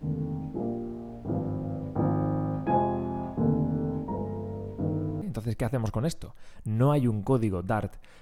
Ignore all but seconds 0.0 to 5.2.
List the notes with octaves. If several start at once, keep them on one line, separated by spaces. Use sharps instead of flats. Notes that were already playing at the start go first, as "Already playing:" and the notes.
Already playing: F1 D#2 D3 G#3
A#1 A#2 G3 A#3
G#1 G2 F3
G#1 G#2 F3
F2 C3 F3 G#3 G#5
F1 D#2 D3 G3 A#3
G1 G2 F3 G#3 A#5
G1 G2 D#3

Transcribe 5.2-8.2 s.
Entonces, ¿qué hacemos con esto? No hay un código Dart